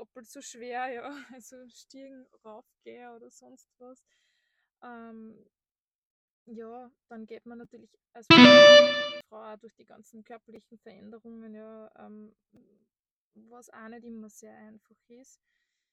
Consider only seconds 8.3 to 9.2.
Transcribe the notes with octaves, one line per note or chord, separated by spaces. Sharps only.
E4
B3
D5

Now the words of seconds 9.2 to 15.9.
Frau auch durch die ganzen körperlichen Veränderungen, ja, ähm, was auch nicht immer sehr einfach ist.